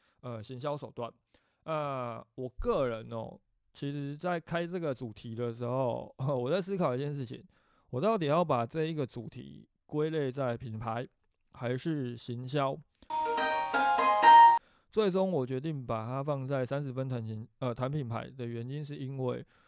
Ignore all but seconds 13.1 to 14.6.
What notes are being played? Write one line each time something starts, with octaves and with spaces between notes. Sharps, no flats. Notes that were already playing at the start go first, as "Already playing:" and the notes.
Already playing: D#4
A#4
D#5 G5
C#5
C5 F5 G#5
D#5 G#5 C6
F4 G5 A#5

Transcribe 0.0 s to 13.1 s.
呃行销手段。啊，我个人哦，其实在开这个主题的时候， 我在思考一件事情：我到底要把这一个主题。归类在品牌还是行销？